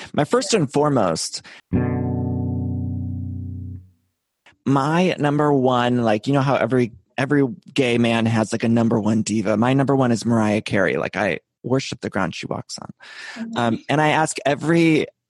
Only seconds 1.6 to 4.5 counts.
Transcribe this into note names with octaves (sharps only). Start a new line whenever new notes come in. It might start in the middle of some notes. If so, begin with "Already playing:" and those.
F#2 B2 D3